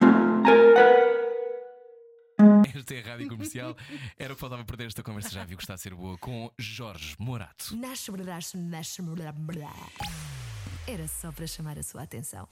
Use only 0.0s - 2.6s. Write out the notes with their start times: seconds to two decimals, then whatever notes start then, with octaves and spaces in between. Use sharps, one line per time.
0.01 A3 C4 F4
0.45 A#4 G#5 A#5
0.76 A#4 B4 F#5
2.39 G#3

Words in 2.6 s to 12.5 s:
Esta é a Rádio Comercial. Era o que faltava perder esta conversa. Já viu que está a ser boa com Jorge Morato. Nasce, nasce, nasce. Era só para chamar a sua atenção.